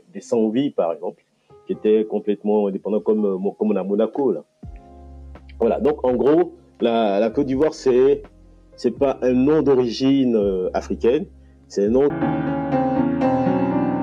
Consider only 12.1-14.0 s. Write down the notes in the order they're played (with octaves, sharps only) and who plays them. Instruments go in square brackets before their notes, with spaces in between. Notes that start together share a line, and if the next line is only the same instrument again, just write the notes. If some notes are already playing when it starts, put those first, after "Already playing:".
Already playing: [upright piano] D#2 C#3 E3
D#2 C#4
D#2 C#4
C#3 C4
E2 C#4
B2 C4
F#3 C#4
C#4
E2 D4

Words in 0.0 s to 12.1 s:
des Sans-Vies, par exemple, qui était complètement indépendant comme, euh, comme on a Monaco. Là. Voilà, donc en gros, la, la Côte d'Ivoire, c'est c'est pas un nom d'origine africaine, c'est un nom